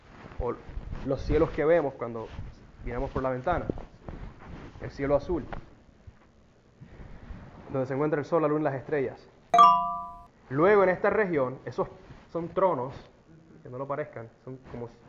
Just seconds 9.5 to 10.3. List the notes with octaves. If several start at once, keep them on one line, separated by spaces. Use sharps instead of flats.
F5 B5 D6